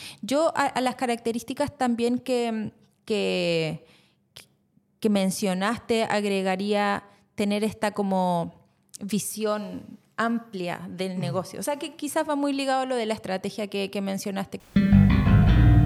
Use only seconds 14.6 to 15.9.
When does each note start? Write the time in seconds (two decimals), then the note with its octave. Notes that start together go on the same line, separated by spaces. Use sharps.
14.76 G3
14.92 G1
15.09 C2 B2
15.25 D1 G#1 F2
15.46 D#1 A#1 G2 D#3